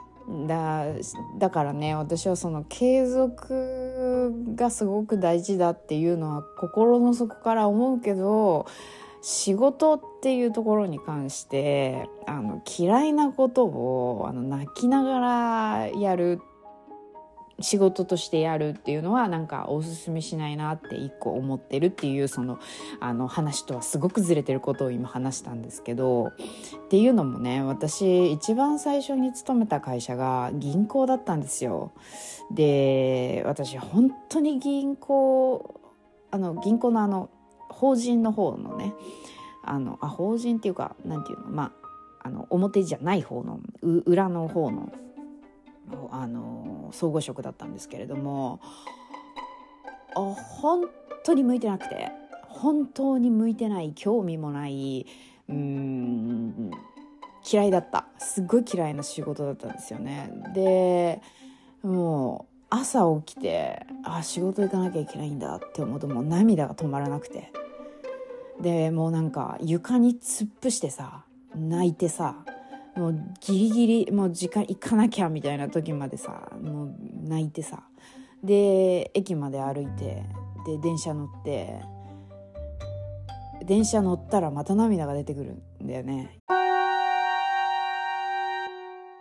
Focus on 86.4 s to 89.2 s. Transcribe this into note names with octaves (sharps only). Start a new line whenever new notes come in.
F#4 G5 A#5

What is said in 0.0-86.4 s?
だだからね私はその継続がすごく大事だっていうのは心の底から思うけど仕事っていうところに関してあの嫌いなことをあの泣きながらやる仕事としてやるっていうのはなんかおすすめしないなって一個思ってるっていうそのあの話とはすごくずれてることを今話したんですけどっていうのもね私一番最初に勤めた会社が銀行だったんですよ。で私本当に銀行あの銀行のあの法人の方のねあのあ法人っていうかなんていうのまああの表じゃない方の裏の方のあの総合職だったんですけれどもあ本当に向いてなくて本当に向いてない興味もないうーん嫌いだった。すっごい嫌いな仕事だったんですよね。でもう朝起きてあ仕事行かなきゃいけないんだって思うともう涙が止まらなくて。でもうなんか床に突っ伏してさ泣いてさもうギリギリもう時間行かなきゃみたいな時までさもう泣いてさ。で駅まで歩いてで電車乗って電車乗ったらまた涙が出てくるんだよね。